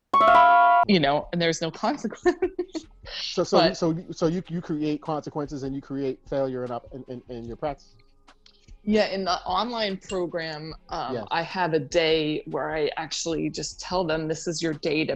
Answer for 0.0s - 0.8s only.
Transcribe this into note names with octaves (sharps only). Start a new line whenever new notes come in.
C#6
E5
F5
B5